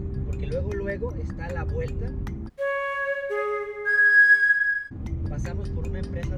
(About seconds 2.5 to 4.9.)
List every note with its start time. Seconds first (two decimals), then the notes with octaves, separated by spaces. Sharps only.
2.59 C#5
3.29 G#4
3.86 G#6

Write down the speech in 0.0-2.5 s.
porque luego, luego está la vuelta.